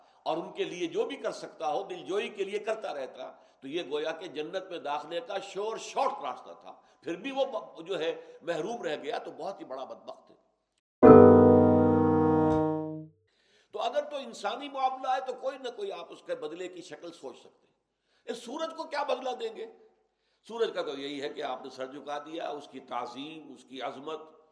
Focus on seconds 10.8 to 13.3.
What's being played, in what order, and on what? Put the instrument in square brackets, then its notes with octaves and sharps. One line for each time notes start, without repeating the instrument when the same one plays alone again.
[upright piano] G2 B3 [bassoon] D#3 [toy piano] F#4 A4 A#4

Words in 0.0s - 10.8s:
اور ان کے لیے جو بھی کر سکتا ہو، دل جوئی کے لیے کرتا رہتا۔ تو یہ گویا کہ جنت میں داخلے کا شور شارٹ راستہ تھا۔ پھر بھی وہ جو ہے محروم رہ گیا تو بہت ہی بڑا بدبخت ہے۔